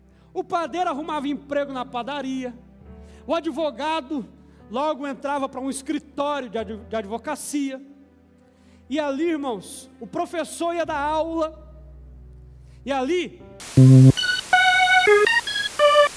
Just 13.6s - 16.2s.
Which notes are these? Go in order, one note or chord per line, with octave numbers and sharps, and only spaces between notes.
C3
F#6
F#5
G#4
A#5
G#6
D5